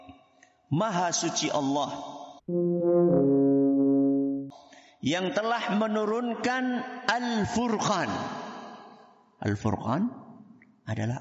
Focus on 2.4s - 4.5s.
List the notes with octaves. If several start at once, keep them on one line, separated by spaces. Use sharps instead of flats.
F3
F3
C#3
C#3